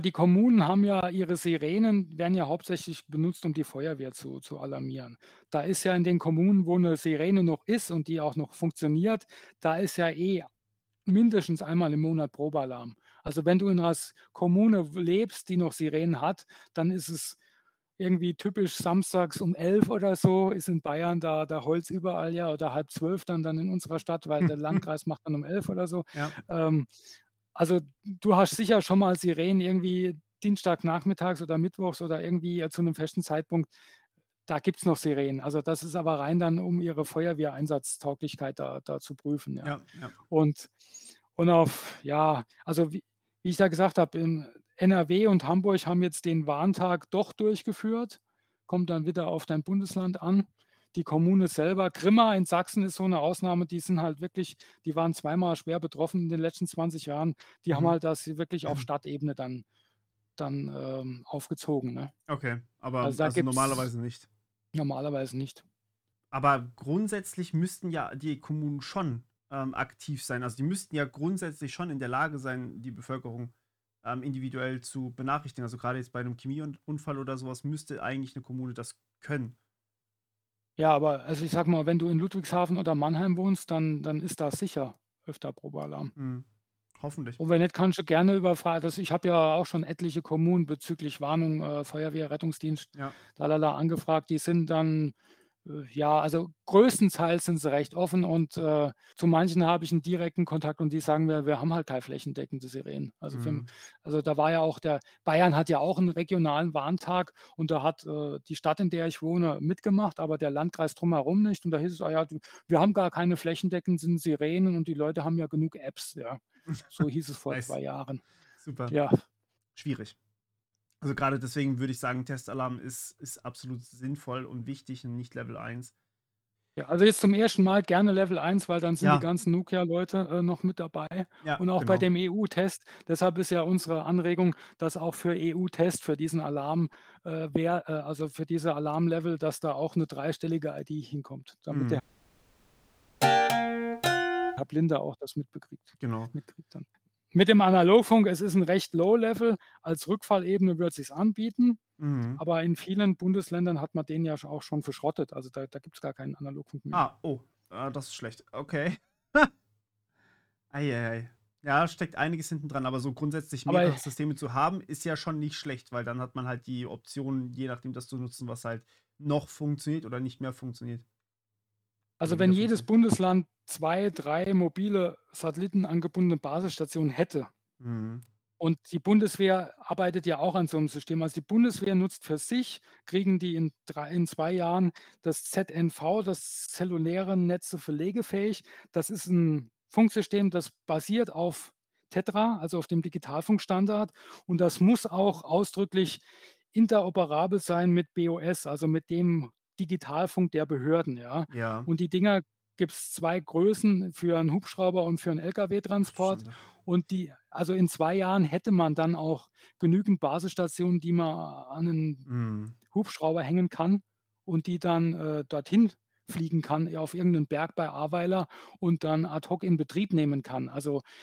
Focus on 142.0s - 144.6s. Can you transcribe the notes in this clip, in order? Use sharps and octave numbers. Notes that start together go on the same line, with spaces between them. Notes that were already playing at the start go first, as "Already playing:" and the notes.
A#3 D4 G4
A#3
F4 F#5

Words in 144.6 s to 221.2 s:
Herr Blinde auch das mitbekriegt. Genau. mitkriegt dann. Mit dem Analogfunk, es ist ein recht Low-Level. Als Rückfallebene wird es sich anbieten, Mhm. aber in vielen Bundesländern hat man den ja auch schon verschrottet. Also da, da gibt es gar keinen Analogfunk mehr. Ah, oh, ah, das ist schlecht. Okay. Eieiei. Ja, steckt einiges hinten dran, aber so grundsätzlich mehrere Systeme zu haben, ist ja schon nicht schlecht, weil dann hat man halt die Option, je nachdem das zu nutzen, was halt noch funktioniert oder nicht mehr funktioniert. Also wenn jedes. Bundesland zwei, drei mobile satellitenangebundene Basisstationen hätte Mhm. und die Bundeswehr arbeitet ja auch an so einem System. Also die Bundeswehr nutzt für sich, kriegen die in, drei, in zwei Jahren das ZNV, das zelluläre Netze verlegefähig. Das ist ein Funksystem, das basiert auf Tetra, also auf dem Digitalfunkstandard. Und das muss auch ausdrücklich interoperabel sein mit BOS, also mit dem Digitalfunk der Behörden. Ja. Ja. Und die Dinger gibt es zwei Größen für einen Hubschrauber und für einen Lkw-Transport. Und die, also in zwei Jahren hätte man dann auch genügend Basisstationen, die man an einen Mhm. Hubschrauber hängen kann und die dann äh, dorthin fliegen kann, auf irgendeinen Berg bei Ahrweiler und dann ad hoc in Betrieb nehmen kann. Also,